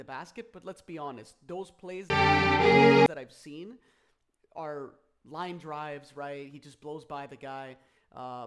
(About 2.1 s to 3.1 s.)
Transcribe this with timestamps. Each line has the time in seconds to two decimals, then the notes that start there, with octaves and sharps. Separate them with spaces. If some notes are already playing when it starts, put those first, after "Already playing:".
Already playing: F2 D3 G3 G4 A4
2.61 C#3 F#3 A#3 G#4 A#4